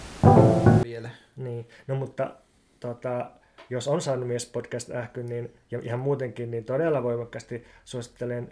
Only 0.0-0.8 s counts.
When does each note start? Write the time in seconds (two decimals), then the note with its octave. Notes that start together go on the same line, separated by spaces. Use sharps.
0.24 G1 A#2 B3 G4
0.36 A2 C3 F3 A3
0.66 G#1 A#2 F#4 F#5